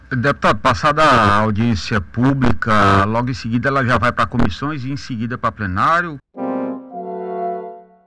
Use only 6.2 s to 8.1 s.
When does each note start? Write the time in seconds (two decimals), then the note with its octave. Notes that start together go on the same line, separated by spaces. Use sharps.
6.37 B2 F3 G3 G#3 A#3 C4
6.92 F#3 A3 F#4 A4 B4 F5